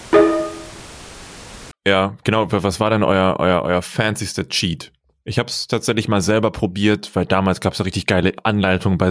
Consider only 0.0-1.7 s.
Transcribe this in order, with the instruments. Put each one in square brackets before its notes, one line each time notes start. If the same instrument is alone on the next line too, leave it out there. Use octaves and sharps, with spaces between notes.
[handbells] E4 G#4 D#5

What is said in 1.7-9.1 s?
Ja, genau. Was war denn euer, euer, euer fancyster Cheat? Ich habe es tatsächlich mal selber probiert, weil damals gab es richtig geile Anleitungen bei